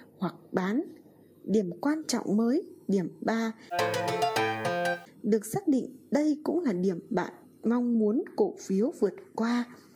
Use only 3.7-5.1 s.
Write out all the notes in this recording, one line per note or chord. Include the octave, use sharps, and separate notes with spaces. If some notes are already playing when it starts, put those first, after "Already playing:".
Already playing: F3
A2 C5
B4
A3 A4
F5
A2 G5
F3
G5